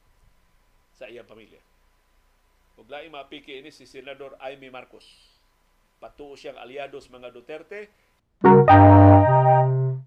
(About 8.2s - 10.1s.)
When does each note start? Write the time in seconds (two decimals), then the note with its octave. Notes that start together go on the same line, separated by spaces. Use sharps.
8.44 C#3 G3 F#4 A#4
8.68 G2 D#5 G5 A#5
9.27 C3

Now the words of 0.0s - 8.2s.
sa iyang pamilya. Ug laing mapiki ini si Senador Amy Marcos. Patuo siyang aliados mga Duterte.